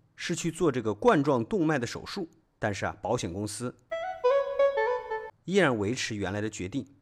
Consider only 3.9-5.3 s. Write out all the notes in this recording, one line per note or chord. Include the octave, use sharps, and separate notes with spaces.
E5
F#5
B4
C#5
C#5
A4
B4
A4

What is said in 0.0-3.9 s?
是去做这个冠状动脉的手术，但是啊，保险公司